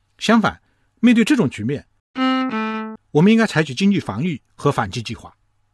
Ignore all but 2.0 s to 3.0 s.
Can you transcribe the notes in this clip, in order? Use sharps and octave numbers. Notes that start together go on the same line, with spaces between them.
C4
A3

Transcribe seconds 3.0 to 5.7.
我们应该采取经济防御和反击计划。